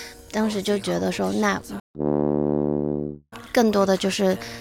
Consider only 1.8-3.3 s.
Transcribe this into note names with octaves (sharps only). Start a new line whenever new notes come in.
D2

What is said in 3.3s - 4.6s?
更多的就是。